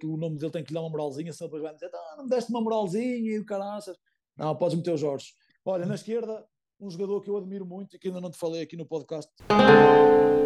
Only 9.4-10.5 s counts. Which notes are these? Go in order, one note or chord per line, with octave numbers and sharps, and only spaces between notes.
G#3
C4
D3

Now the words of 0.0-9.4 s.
o nome dele tem que lhe dar uma moralzinha, senão depois vai dizer, ah, não me deste uma moralzinha e o caraças. Não, podes meter o Jorge. Olha, na esquerda, um jogador que eu admiro muito e que ainda não te falei aqui no podcast